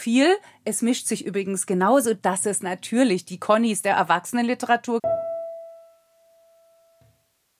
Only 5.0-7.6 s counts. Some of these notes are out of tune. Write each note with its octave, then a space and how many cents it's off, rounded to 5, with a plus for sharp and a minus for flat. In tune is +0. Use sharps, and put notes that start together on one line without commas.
E5 +10